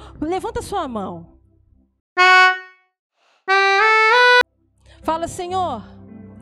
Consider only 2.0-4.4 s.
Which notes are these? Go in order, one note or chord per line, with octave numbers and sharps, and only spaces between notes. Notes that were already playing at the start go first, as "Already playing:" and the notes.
F#4
G4
A4
B4